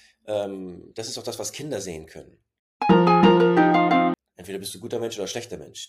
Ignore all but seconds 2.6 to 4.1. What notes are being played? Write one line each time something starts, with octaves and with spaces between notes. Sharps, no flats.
G#5
F3 A#4 A#5
G#4 G#5
F3 A#4 A#5
A#4 A#5
D#4 G4 G5
F4 F5
C4 F4 F5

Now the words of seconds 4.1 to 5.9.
entweder bist du guter Mensch oder schlechter Mensch.